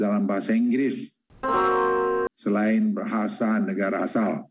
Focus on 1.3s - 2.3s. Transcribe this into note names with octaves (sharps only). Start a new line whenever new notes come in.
C4
A#3
F#3